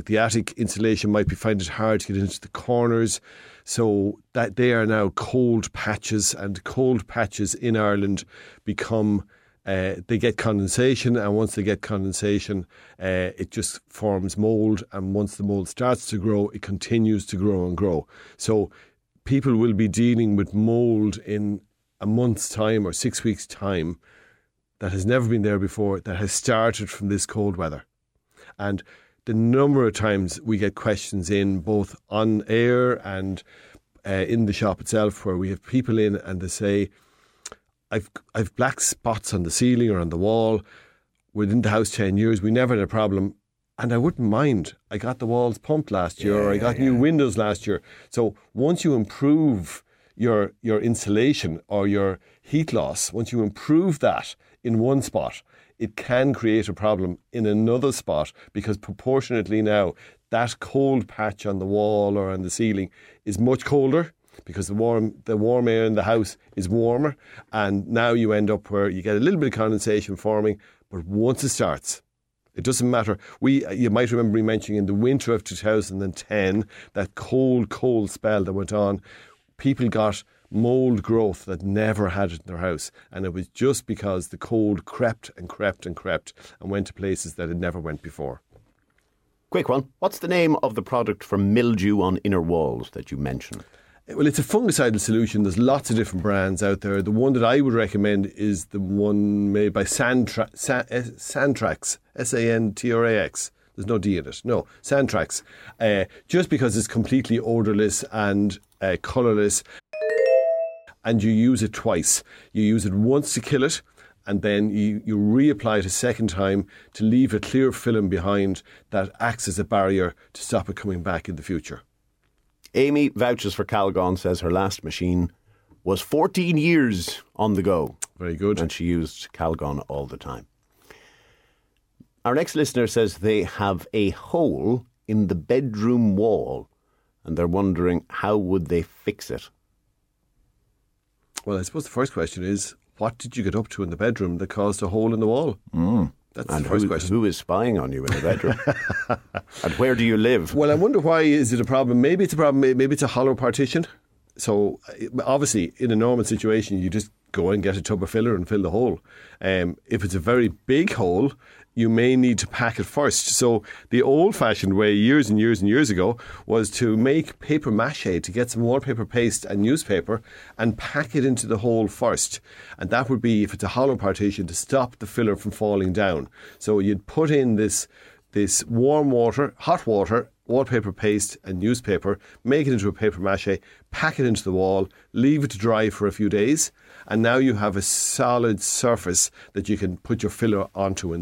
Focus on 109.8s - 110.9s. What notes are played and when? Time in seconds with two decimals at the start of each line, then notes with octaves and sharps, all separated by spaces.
109.93 D#5
110.01 A4
110.10 A#4
110.18 C5
110.26 E5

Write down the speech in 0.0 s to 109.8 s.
The attic insulation might be find it hard to get into the corners. So that they are now cold patches, and cold patches in Ireland become uh, they get condensation, and once they get condensation, uh, it just forms mold. And once the mold starts to grow, it continues to grow and grow. So people will be dealing with mold in a month's time or six weeks' time that has never been there before, that has started from this cold weather. And the number of times we get questions in, both on air and uh, in the shop itself, where we have people in and they say, I've I've black spots on the ceiling or on the wall. Within the house ten years, we never had a problem, and I wouldn't mind. I got the walls pumped last year, or I got new windows last year. So once you improve your your insulation or your heat loss, once you improve that in one spot, it can create a problem in another spot because proportionately now that cold patch on the wall or on the ceiling is much colder because the warm the warm air in the house is warmer and now you end up where you get a little bit of condensation forming but once it starts it doesn't matter. We, uh, you might remember me mentioning in the winter of 2010 that cold, cold spell that went on. People got mold growth that never had it in their house, and it was just because the cold crept and crept and crept and went to places that it never went before. Quick one. What's the name of the product for mildew on inner walls that you mentioned? Well, it's a fungicidal solution. There's lots of different brands out there. The one that I would recommend is the one made by Santra- Sa- eh, Santrax, S A N T R A X. There's no D in it. No, Santrax. Uh, just because it's completely odourless and uh, colourless,